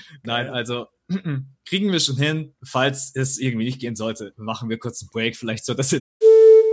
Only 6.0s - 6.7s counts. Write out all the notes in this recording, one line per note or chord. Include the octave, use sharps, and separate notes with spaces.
A4